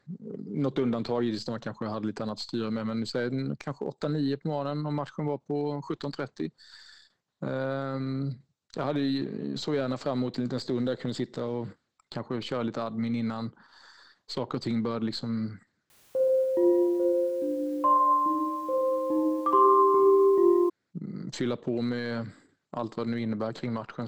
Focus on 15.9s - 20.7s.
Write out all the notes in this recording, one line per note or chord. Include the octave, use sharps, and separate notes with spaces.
C5
F4
C5
D4
D5 C6
D#4
C5
D#4
D6
G4 C6
G4
F4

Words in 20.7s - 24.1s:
mm, fylla på med allt vad det nu innebär kring matchen.